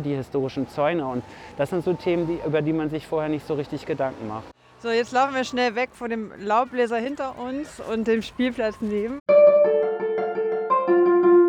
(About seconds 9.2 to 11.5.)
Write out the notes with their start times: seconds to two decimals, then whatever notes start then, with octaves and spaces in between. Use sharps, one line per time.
9.29 D5
9.47 D5
9.64 A4
9.83 F5
10.00 A4
10.18 F5
10.35 A4
10.52 F5
10.70 C5
10.87 F4
11.06 F4
11.23 F4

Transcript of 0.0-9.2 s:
die historischen Zäune. Und das sind so Themen, die, über die man sich vorher nicht so richtig Gedanken macht. So, jetzt laufen wir schnell weg von dem Laubbläser hinter uns und dem Spielplatz neben